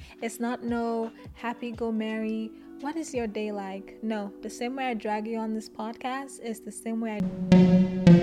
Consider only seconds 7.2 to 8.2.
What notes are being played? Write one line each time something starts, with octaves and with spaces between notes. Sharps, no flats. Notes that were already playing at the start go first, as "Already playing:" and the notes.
Already playing: F#3
F#3
F3